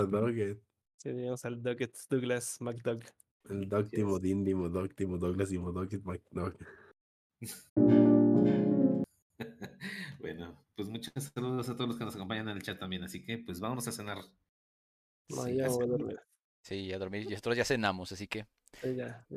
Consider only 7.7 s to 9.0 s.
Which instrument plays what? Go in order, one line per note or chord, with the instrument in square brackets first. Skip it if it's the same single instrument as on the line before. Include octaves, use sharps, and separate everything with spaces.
[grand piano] A#2 G3 A#3 [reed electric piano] D4
[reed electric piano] D4
D4
[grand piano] C#3 F3 G#3
[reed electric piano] D4
C#4
C4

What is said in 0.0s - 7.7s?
a Doggett. Sí, vimos al Doggett Douglas McDoug. El Dog Yes. Dimodin, Dimodog, Dimodoglas, Dimodogit, McDog.